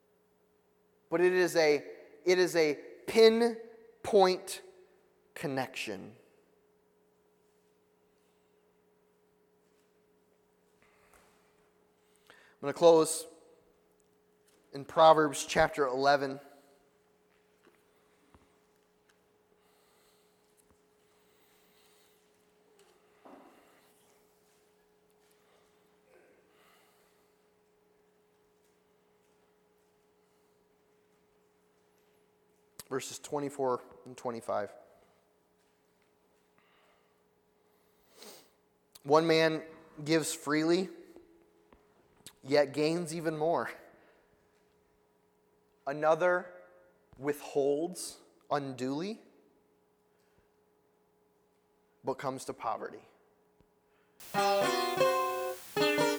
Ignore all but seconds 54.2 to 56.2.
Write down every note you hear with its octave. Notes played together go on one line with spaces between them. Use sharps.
G3 G4
B3 F4 F#4
F#4 C5
D4 G#4
D4 A#4